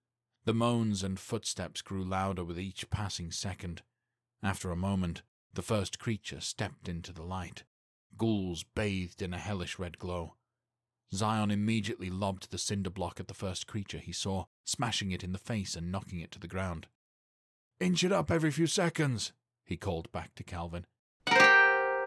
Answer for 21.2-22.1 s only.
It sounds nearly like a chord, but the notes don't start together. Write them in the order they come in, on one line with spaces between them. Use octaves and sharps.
F#5 A#4 C5 G4 G5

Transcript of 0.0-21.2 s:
The moans and footsteps grew louder with each passing second. After a moment, the first creature stepped into the light. Ghouls bathed in a hellish red glow. Zion immediately lobbed the cinder block at the first creature he saw, smashing it in the face and knocking it to the ground. Inch it up every few seconds, he called back to Calvin.